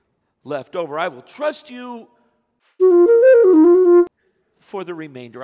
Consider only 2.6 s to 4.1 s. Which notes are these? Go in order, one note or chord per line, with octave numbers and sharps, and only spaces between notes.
F#4
F4
A#4
C5
A#4
F#4
D#4
F4
F#4
F4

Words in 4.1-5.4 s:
for the remainder.